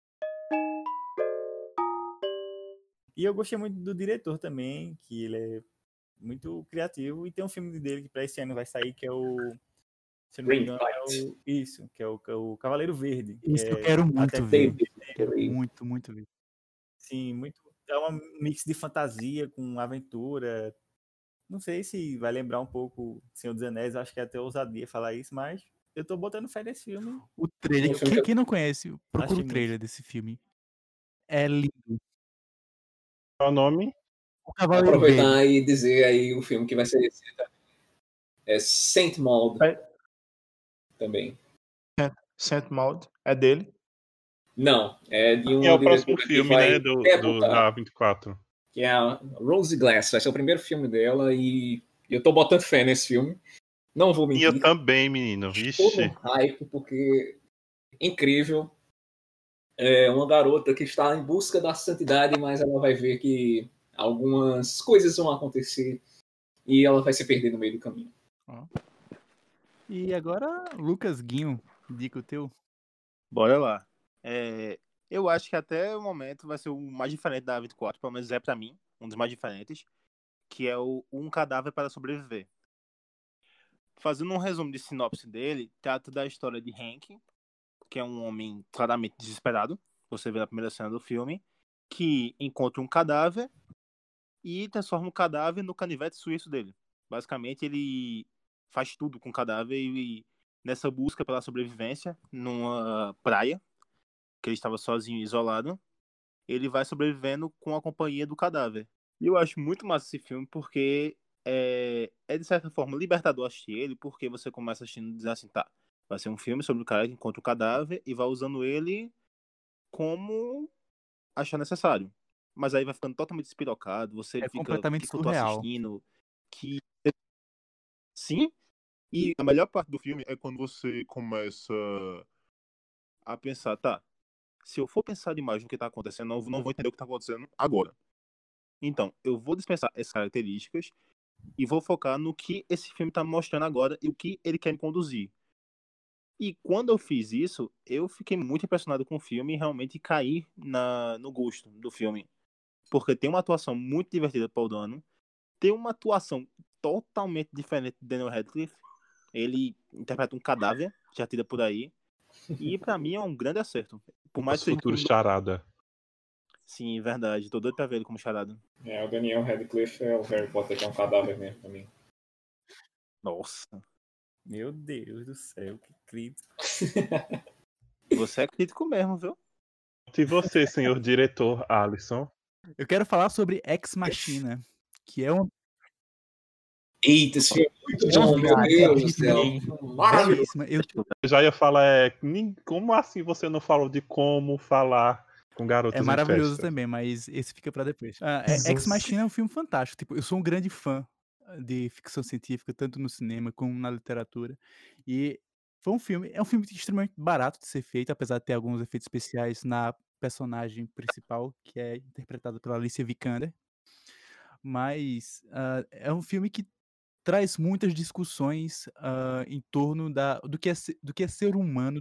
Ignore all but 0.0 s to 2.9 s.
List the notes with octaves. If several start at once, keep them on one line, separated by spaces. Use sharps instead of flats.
D#5
D#4 D#5 G#5 E7
B5
F#4 A4 C5 D5 D#5
F4 G#5 A#5 D#6
G4 D5 F#7